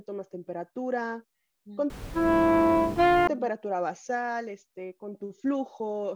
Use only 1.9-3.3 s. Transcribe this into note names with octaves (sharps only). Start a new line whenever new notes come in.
G2 F3 A3 E4
D3 F4